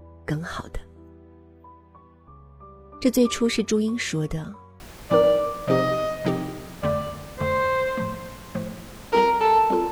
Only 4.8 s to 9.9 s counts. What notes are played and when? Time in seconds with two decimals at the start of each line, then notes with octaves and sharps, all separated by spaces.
5.10 A2 F3 C4 D#4 A#4 D5
5.67 C3 F3 C4 D#4 G4 D#5
6.25 C3 F3 C4 D#4 G4
6.82 F2 D3 A3 D5
7.40 F2 D3 A3 C5
7.97 A2 F3 A3
8.55 A2 F3 A3
9.12 G3 C4 F4 A4 A#4
9.41 A4
9.70 G3 C4 F4 A4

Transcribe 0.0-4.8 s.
更好的。这最初是朱茵说的，